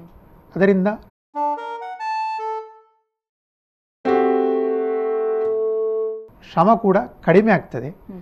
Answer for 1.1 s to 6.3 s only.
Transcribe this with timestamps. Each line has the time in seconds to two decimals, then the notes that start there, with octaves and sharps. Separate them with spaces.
1.35 D4
1.57 A#4
1.81 F#5
2.00 A5
2.39 A4
4.05 A3 C4 F#4 G4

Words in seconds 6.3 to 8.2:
ಶ್ರಮ ಕೂಡ ಕಡಿಮೆ ಆಗ್ತದೆ.